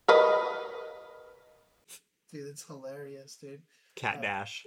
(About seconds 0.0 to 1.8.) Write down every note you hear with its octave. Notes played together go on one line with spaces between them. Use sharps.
A#4 B4 D#5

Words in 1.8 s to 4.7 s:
dude, it's hilarious, dude. Cat dash.